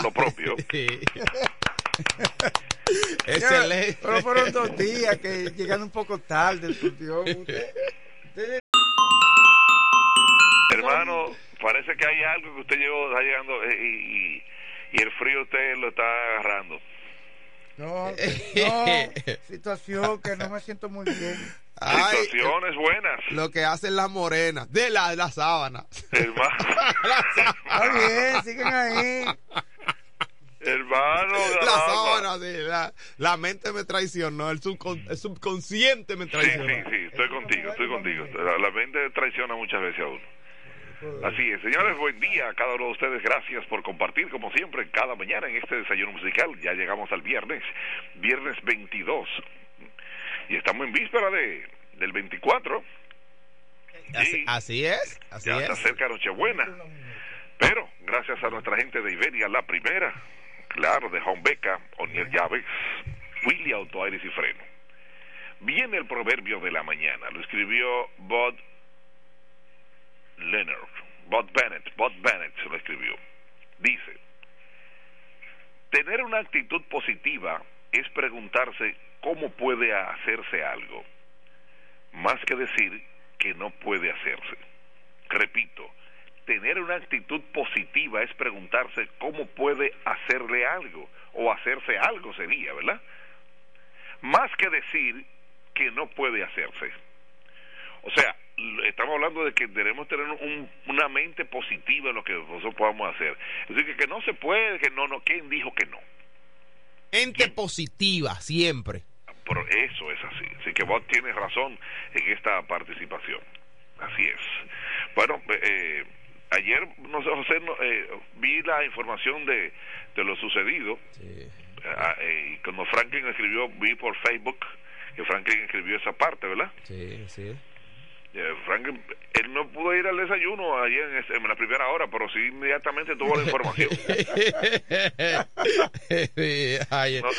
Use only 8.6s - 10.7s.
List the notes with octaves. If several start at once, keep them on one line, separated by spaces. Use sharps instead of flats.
D#6 F7
C6
F7
E6 E7
E7
C6
D#6
C6
C6 F#7
E7
F6 D#7
F7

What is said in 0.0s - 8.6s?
Ah, Lo propio. sí. Excelente. Pero fueron dos días que llegando un poco tarde. Usted- ustedes